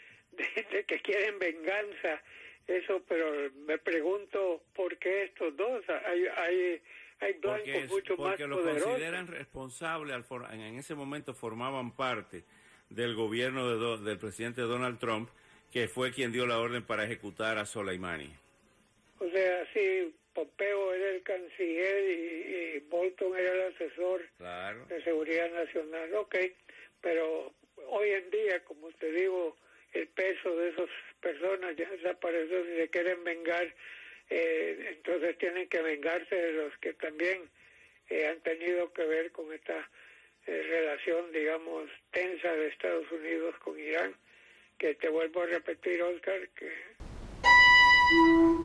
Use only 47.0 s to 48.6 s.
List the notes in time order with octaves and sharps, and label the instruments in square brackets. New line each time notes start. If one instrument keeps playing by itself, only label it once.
[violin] B5
[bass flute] E4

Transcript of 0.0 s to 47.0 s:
de que quieren venganza eso, pero me pregunto por qué estos dos, hay, hay, hay blancos mucho porque más lo consideran responsable, al en ese momento formaban parte del gobierno de del presidente Donald Trump, que fue quien dio la orden para ejecutar a Soleimani. O sea, sí, Pompeo era el canciller y, Bolton era el asesor de seguridad nacional, ok, pero hoy en día, como te digo, el peso de esas personas ya desapareció, si se quieren vengar, eh, entonces tienen que vengarse de los que también eh, han tenido que ver con esta eh, relación, digamos, tensa de Estados Unidos con Irán, que te vuelvo a repetir, Oscar, que